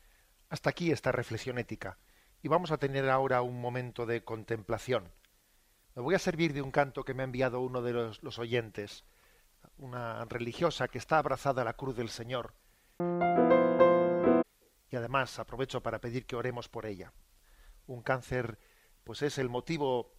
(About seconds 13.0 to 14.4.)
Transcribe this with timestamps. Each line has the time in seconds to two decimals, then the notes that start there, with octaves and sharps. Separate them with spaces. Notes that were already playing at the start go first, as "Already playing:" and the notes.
Already playing: F3
13.21 F5
13.36 B3 E4
13.50 C5
13.79 F3 C5
14.23 B3 E4